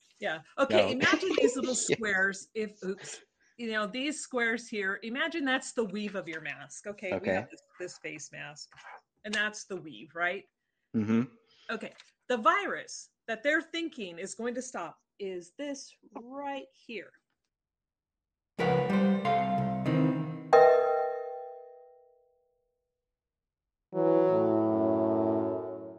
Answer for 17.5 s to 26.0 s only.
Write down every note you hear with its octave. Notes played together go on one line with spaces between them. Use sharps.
C#2 F3 A#4 B4 C#5 F#5
G3 C5
C2 A4 F5 C6
C2
D#3 E3 C4
A#4 B4 D#5 E5 G5
E3 F#3
A2
F#2